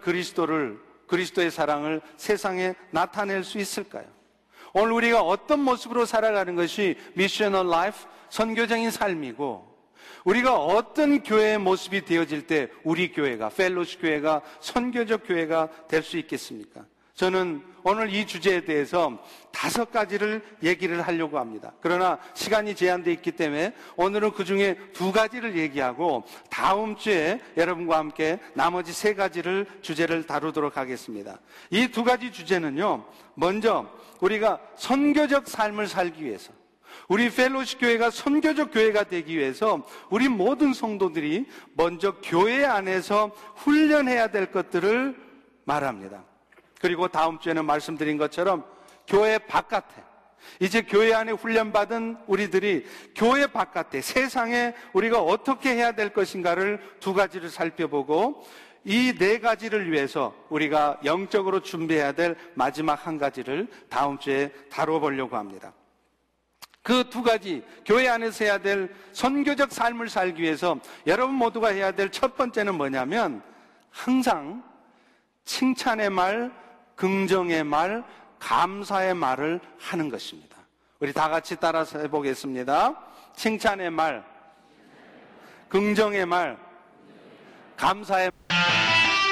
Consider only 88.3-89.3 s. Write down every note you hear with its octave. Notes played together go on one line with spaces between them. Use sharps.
F3
A2
E4
G4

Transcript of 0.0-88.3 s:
그리스도를 그리스도의 사랑을 세상에 나타낼 수 있을까요? 오늘 우리가 어떤 모습으로 살아가는 것이 missional life 선교적인 삶이고 우리가 어떤 교회의 모습이 되어질 때 우리 교회가 Fellowship 교회가 선교적 교회가 될수 있겠습니까? 저는 오늘 이 주제에 대해서 다섯 가지를 얘기를 하려고 합니다. 그러나 시간이 제한되어 있기 때문에 오늘은 그 중에 두 가지를 얘기하고 다음 주에 여러분과 함께 나머지 세 가지를 주제를 다루도록 하겠습니다. 이두 가지 주제는요, 먼저 우리가 선교적 삶을 살기 위해서 우리 펠로시 교회가 선교적 교회가 되기 위해서 우리 모든 성도들이 먼저 교회 안에서 훈련해야 될 것들을 말합니다. 그리고 다음 주에는 말씀드린 것처럼 교회 바깥에 이제 교회 안에 훈련받은 우리들이 교회 바깥에 세상에 우리가 어떻게 해야 될 것인가를 두 가지를 살펴보고 이네 가지를 위해서 우리가 영적으로 준비해야 될 마지막 한 가지를 다음 주에 다뤄보려고 합니다. 그두 가지, 교회 안에서 해야 될 선교적 삶을 살기 위해서 여러분 모두가 해야 될첫 번째는 뭐냐면 항상 칭찬의 말, 긍정의 말, 감사의 말을 하는 것입니다. 우리 다 같이 따라서 해보겠습니다. 칭찬의 말, 긍정의 말, 감사의